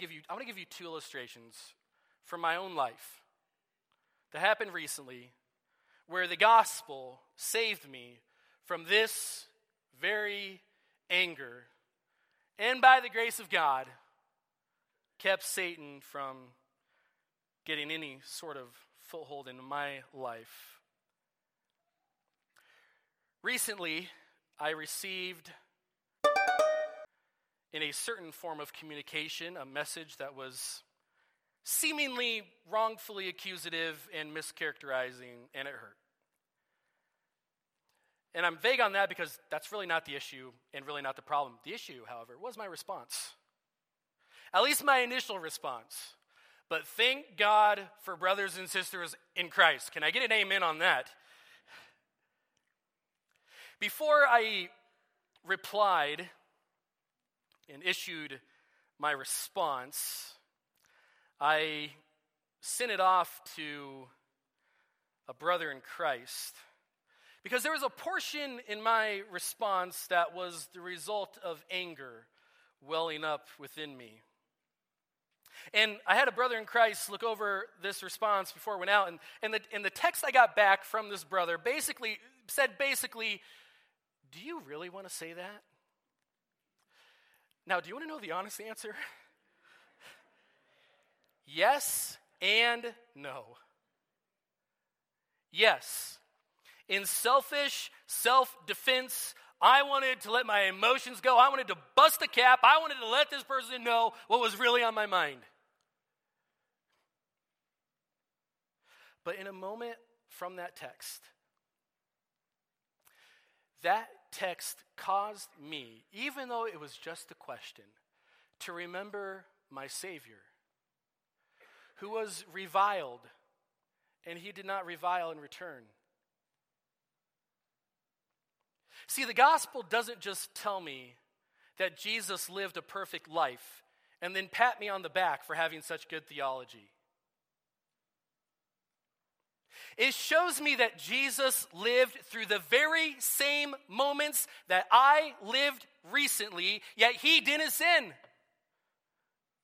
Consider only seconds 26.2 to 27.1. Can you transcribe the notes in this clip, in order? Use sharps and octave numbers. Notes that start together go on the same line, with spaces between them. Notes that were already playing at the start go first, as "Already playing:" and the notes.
D5
G5
F#5
D#5